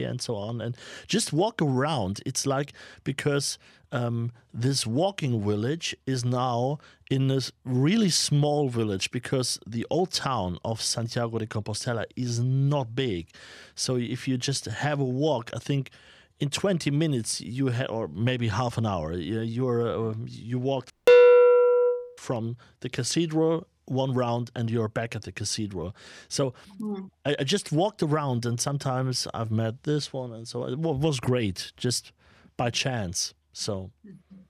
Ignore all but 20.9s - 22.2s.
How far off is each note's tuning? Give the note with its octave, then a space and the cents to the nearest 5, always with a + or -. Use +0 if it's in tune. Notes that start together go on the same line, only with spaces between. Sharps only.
B4 -15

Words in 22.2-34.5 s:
from the cathedral one round and you're back at the cathedral. So I, I just walked around and sometimes I've met this one and so it was great just by chance. So